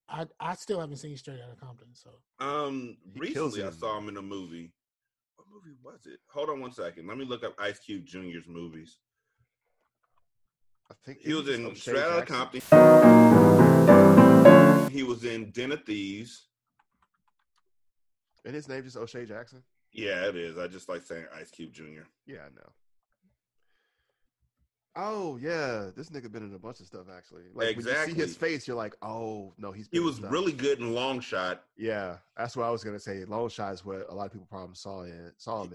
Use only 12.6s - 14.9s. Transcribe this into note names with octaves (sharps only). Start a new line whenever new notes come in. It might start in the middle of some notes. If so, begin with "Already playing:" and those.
D#3 F#3 B3 D#4 D#5
A#2 F#3 A#3 D#4
G#2 E3 G3 B3
C3 E3 A3 C4
G2 E3 G3 C4 D5
A2 E3 G3 C4
D3 F3 A3 C#4 C#5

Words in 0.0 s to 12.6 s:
I I still haven't seen Straight Outta Compton. So. Um, He recently I saw him in a movie. What movie was it? Hold on one second. Let me look up Ice Cube Jr.'s movies. I think He was in Straight Outta Compton.